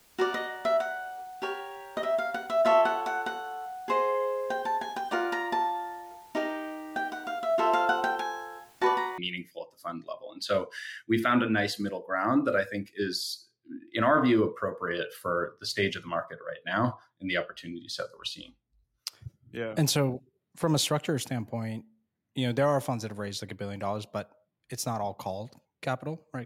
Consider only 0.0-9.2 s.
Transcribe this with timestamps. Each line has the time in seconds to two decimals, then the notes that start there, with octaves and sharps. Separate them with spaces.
0.19 F#4 A#4 D5
0.34 D#5
0.65 E5
0.80 F#5
1.42 G4 A#4 C#5
1.97 D#5
2.03 E5
2.18 F5
2.34 F#5
2.50 E5
2.65 F4 A4 C#5 E5
2.85 F#5
3.06 F#5
3.26 F#5
3.88 G#4 C5 D#5
4.50 G5
4.65 A5
4.81 G#5
4.96 G5
5.11 F4 A#4 D5 F#5
5.32 A#5
5.52 A5
6.35 D#4 G4 A#4 D#5
6.96 G5
7.12 F#5
7.27 F5
7.43 E5
7.58 F4 A4 C5 E5
7.73 F5
7.89 F#5
8.04 G5
8.19 G#5
8.81 F#4 B4 D5 A5
8.97 A#5